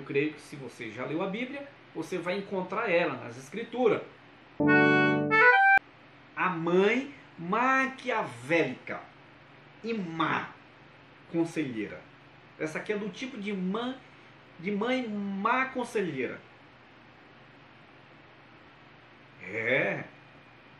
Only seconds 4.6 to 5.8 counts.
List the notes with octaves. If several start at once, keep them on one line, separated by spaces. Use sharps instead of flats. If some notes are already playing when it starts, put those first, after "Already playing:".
Already playing: G2 D3 A3 D4
F#4
A4
B4
G5